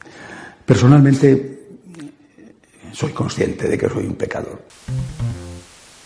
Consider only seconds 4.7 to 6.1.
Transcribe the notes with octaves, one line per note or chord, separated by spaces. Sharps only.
C3
F3
D#3
A#2
F2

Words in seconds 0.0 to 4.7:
Personalmente, soy consciente de que soy un pecador.